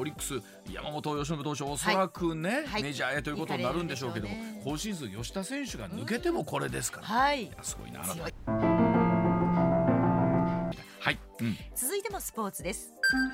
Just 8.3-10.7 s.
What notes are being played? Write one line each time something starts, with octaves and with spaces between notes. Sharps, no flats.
A2
F3 E4
A2 A#3
F3 A#3
A2
F3
F3
C2
C2
A#2 C4
F3
C2
F3